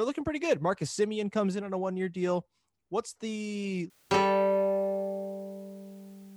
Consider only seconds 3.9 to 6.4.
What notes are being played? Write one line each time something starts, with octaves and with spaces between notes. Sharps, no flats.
G3 A4